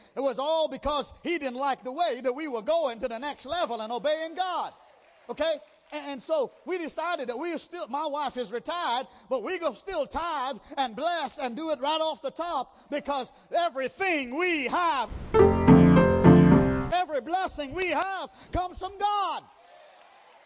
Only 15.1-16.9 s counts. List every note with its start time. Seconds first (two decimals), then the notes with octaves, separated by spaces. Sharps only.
15.34 A4
15.39 F1 G4
15.68 F2 D3 F3 A3
15.95 F1 C5
16.24 F2 D3 F3 A3
16.51 C2